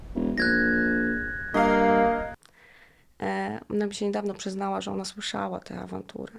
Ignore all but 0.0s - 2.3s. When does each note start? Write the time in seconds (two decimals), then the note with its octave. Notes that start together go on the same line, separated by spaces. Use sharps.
0.15 E1
0.38 A#1 F#6 G#6 A#6
1.54 G2 A#3 D#5 F5